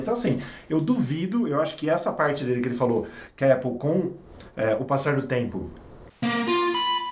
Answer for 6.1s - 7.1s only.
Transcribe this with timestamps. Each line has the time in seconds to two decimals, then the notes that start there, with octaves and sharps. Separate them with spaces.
6.23 A#3
6.48 F4
6.75 B5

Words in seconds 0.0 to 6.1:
Então assim, eu duvido, eu acho que essa parte dele que ele falou, que a Apple com é, o passar do tempo